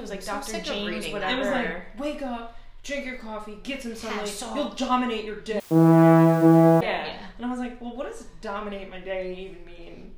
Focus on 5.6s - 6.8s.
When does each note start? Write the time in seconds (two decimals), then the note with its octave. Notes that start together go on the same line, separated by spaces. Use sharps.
5.71 E3
6.42 E3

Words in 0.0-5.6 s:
It was like I'm Dr. sick James, whatever. It was like, wake up, drink your coffee, get some sunlight, salt. you'll dominate your day.